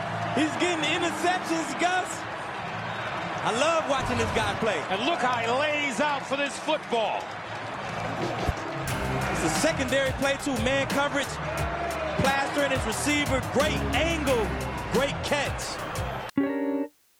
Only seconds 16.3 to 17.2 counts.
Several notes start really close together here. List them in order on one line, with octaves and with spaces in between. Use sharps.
C#4 G4 C#5 D4 A#4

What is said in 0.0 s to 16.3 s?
He's getting interceptions, Gus. I love watching this guy play. And look how he lays out for this football. It's a secondary play too, man coverage. Plastering his receiver, great angle, great catch.